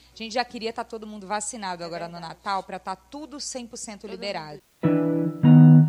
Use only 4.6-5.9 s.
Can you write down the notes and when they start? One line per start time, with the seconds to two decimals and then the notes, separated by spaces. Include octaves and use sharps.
4.83 E3 D4 E4 B4
5.43 D#3 B3 A#5